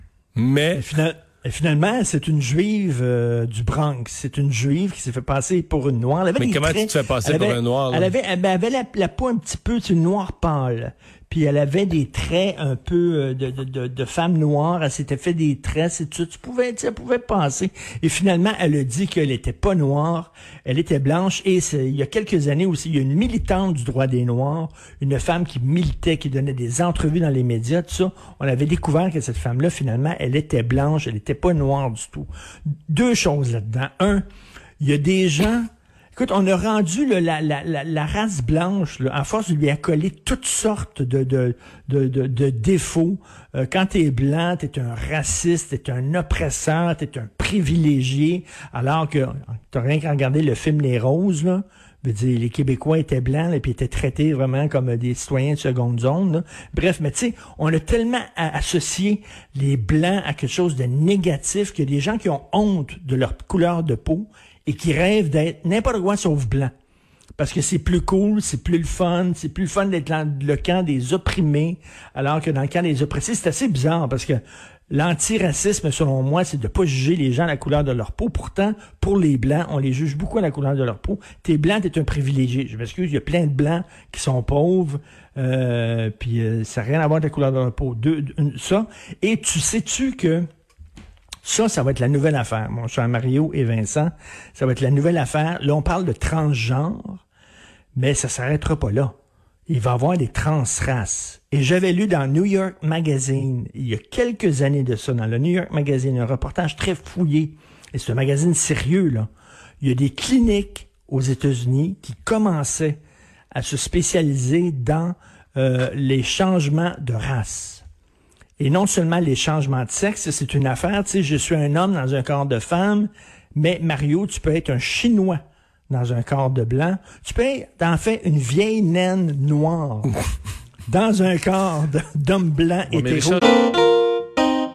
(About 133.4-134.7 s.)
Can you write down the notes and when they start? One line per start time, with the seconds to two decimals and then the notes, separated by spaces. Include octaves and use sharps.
133.42 A#3 C4 D4 A4 B4
133.74 F4 A#4
134.37 C4 D#4 D#5